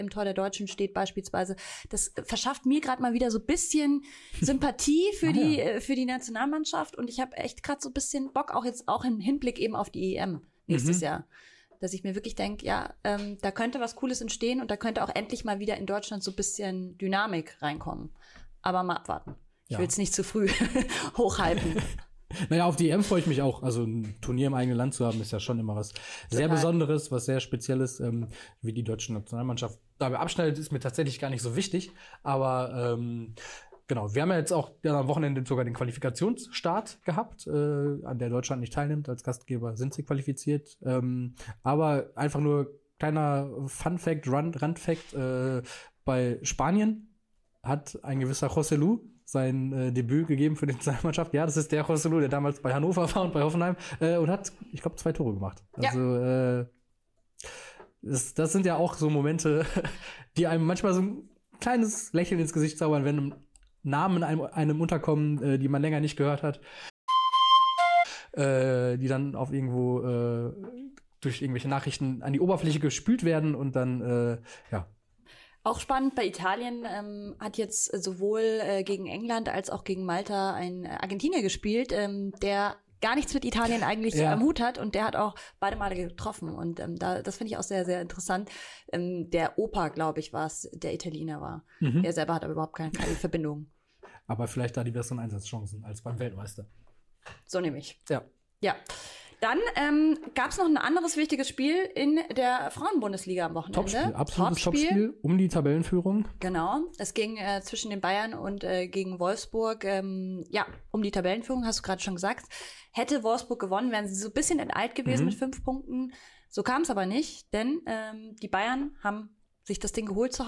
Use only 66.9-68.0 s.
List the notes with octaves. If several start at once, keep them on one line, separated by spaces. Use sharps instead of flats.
C6
C6
F5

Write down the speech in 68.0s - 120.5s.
äh, die dann auf irgendwo äh, durch irgendwelche Nachrichten an die Oberfläche gespült werden und dann äh, ja Auch spannend bei Italien ähm, hat jetzt sowohl äh, gegen England als auch gegen Malta ein Argentinier gespielt, ähm, der gar nichts mit Italien eigentlich Ja. am Hut hat und der hat auch beide Male getroffen und ähm, da, das finde ich auch sehr, sehr interessant. Ähm, der Opa, glaube ich, war es, der Italiener war. Mhm. Er selber hat aber überhaupt keine, keine Verbindung. aber vielleicht da die besseren Einsatzchancen als beim Weltmeister. So nämlich. Ja. Ja. Dann ähm, gab es noch ein anderes wichtiges Spiel in der Frauenbundesliga am Wochenende. Topspiel, absolutes Topspiel um die Tabellenführung. Genau. Es ging äh, zwischen den Bayern und äh, gegen Wolfsburg, ähm, ja, um die Tabellenführung, hast du gerade schon gesagt. Hätte Wolfsburg gewonnen, wären sie so ein bisschen enteilt gewesen Mhm. mit fünf Punkten. So kam es aber nicht, denn ähm, die Bayern haben sich das Ding geholt zu